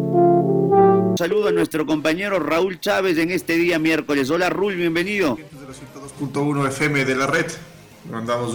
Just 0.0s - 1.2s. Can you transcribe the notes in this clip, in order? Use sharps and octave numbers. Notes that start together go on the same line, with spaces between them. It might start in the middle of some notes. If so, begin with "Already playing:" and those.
Already playing: C#3 F3 A3
F4
G4
A2 F#3 A3 G4